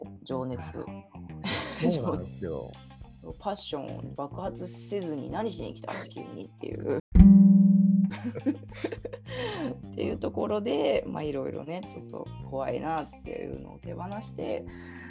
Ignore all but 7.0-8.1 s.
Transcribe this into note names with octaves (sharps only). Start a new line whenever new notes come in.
F3 G3